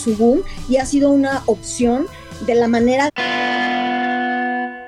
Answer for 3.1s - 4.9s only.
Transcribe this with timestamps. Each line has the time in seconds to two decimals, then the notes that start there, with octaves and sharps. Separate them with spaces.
3.18 B3 F4